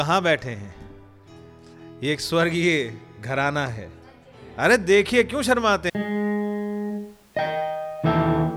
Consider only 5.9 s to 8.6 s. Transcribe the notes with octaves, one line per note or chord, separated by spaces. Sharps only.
G#3
D#5 G5
D#2 E3 A4 E5 G5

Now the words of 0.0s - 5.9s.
कहाँ बैठे हैं? ये एक स्वर्गीय घराना है। अरे देखिए, क्यों शर्माते